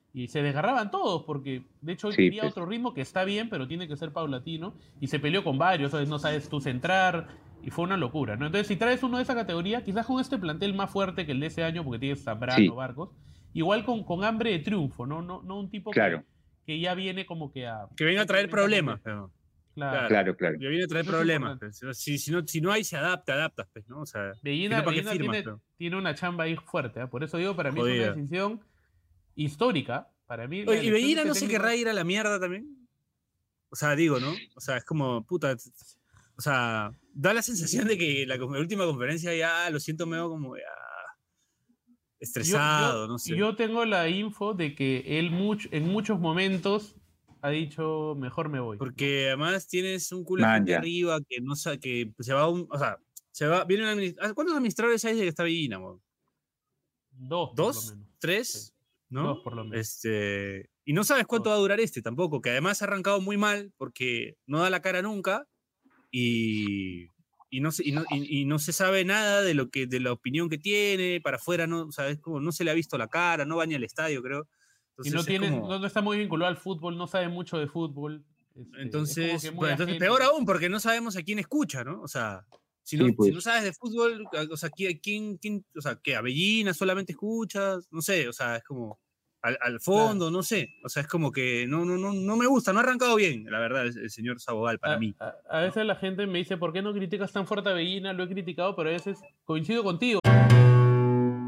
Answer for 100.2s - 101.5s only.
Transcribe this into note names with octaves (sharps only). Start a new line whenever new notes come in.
D2 B2 G3
B2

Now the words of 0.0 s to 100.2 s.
y se desgarraban todos, porque de hecho hoy sí, quería pues. otro ritmo que está bien, pero tiene que ser paulatino. Y se peleó con varios, no sabes tú centrar, Y fue una locura, ¿no? Entonces, si traes uno de esa categoría, quizás con este plantel más fuerte que el de ese año, porque tienes Zambrano, Sí. Barcos, igual con, con hambre de triunfo, ¿no? No, no un tipo que- Claro. que, ya viene como que a... Que venga a traer problemas. pero- Claro. Claro, claro. Viene a traer problemas. Si, si no, si no hay, se adapta, adaptas, pues, ¿no? O sea, Bellina, si no, ¿para qué Bellina firmas, tiene, pero? tiene una chamba ahí fuerte, ¿ah? por eso digo, para mí es una decisión histórica. Para mí, Oye, ¿y de Bellina este no se técnico- querrá ir a la mierda también? O sea, digo, ¿no? O sea, es como, puta. O sea, da la sensación de que la, última conferencia ya lo siento medio como ya estresado, yo, no sé. Yo tengo la info de que él much- en muchos momentos ha dicho, mejor me voy. Porque además tienes un culo de arriba que no sabe, que se va un, o sea, se va, viene un. ¿Cuántos administradores hay desde que está Bellina? Dos, por lo ¿Dos? menos. ¿Tres? ¿No? Dos, por lo menos. Este, y no sabes cuánto Dos. va a durar este tampoco, que además ha arrancado muy mal porque no da la cara nunca y, y, no, se, y, no, y- y no se sabe nada de, lo que, de la opinión que tiene, para afuera no, o sea, es como no se le ha visto la cara, no va ni al estadio, creo. y Entonces, no, es tiene, como- no, no está muy vinculado al fútbol, no sabe mucho de fútbol. este, entonces, bueno, entonces peor aún, porque no sabemos a quién escucha, ¿no? O sea, si no, Sí, si pues. no sabes de fútbol, o sea, ¿quién, quién, o sea, que Avellina solamente escuchas? No sé, o sea, es como al, al fondo, no sé. O sea, es como que no, no, no, no me gusta, no ha arrancado bien, la verdad, el, el señor Sabogal para a, mí. A, a veces la gente me dice, ¿por qué no criticas tan fuerte a Bellina? Lo he criticado, pero a veces coincido contigo.